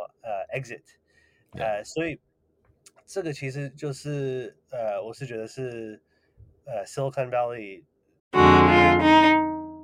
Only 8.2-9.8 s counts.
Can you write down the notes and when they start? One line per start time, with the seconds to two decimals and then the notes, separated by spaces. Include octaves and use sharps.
8.36 F2 D3 G#3 F#4
8.70 F4
9.03 D#4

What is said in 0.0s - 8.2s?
呃 exit，呃，所以这个其实就是呃，我是觉得是 呃 Silicon Valley 有